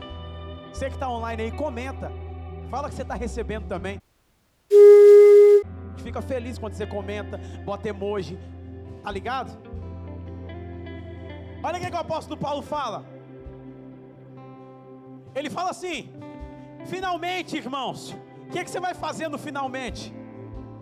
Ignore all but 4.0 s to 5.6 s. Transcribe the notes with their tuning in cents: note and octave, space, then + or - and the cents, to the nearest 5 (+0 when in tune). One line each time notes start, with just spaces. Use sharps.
G#4 -20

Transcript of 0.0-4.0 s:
Você que está online aí, comenta. Fala que você está recebendo também.